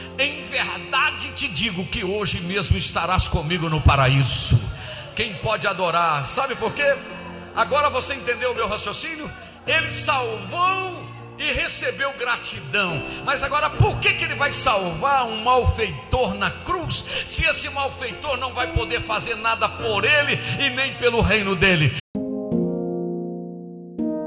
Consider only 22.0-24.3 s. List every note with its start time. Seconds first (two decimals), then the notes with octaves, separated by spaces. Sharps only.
22.15 G#3 C4
22.52 F3 A#3
23.98 A#3 D#4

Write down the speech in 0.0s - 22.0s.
Em verdade te digo que hoje mesmo estarás comigo no paraíso. Quem pode adorar, sabe por quê? Agora você entendeu o meu raciocínio? Ele salvou e recebeu gratidão. Mas agora, por que, que ele vai salvar um malfeitor na cruz, se esse malfeitor não vai poder fazer nada por ele e nem pelo reino dele?